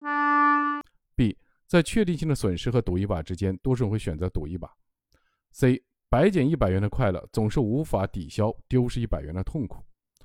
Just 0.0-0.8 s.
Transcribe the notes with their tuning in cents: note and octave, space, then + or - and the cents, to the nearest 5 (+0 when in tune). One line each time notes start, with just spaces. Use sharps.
D4 -10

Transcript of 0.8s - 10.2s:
；B，在确定性的损失和赌一把之间，多数人会选择赌一把；C，白捡一百元的快乐总是无法抵消丢失一百元的痛苦